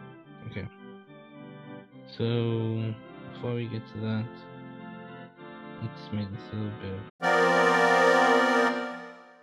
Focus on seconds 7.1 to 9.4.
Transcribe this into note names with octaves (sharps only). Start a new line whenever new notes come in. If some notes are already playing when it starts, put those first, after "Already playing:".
F3 B3 C4 A#4 D5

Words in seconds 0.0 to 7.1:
Okay. So before we get to that, let's make this a little bit.